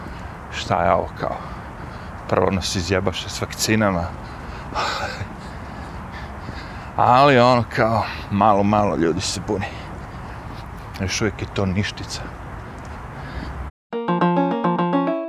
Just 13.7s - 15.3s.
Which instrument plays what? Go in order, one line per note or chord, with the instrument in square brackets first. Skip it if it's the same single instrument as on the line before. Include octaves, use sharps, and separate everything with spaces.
[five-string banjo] A#3
F3
F3
C#4
A#3
F3
F3
C#4
E4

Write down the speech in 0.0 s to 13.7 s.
Šta je ovo kao? Prvo nas izjebaše s vakcinama. Ali ono kao, malo, malo ljudi se buni. Još uvijek je to ništica.